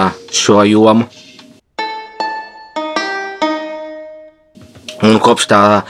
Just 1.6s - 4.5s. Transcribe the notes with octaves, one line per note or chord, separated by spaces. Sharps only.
A4
A5
D#4
G4
D#4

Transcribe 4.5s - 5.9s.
Un kopš tā